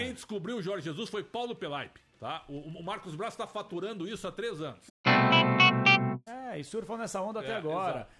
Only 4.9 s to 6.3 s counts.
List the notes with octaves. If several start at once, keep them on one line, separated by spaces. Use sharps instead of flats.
C2 B2 A3 C4 D4
E4
F#4
G4